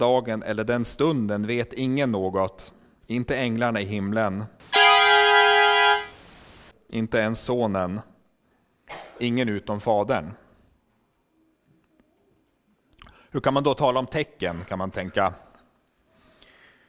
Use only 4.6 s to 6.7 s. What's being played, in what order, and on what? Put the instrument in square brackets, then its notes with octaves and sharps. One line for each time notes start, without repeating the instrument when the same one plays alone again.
[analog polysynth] G#4 F5 G5 B5 G#6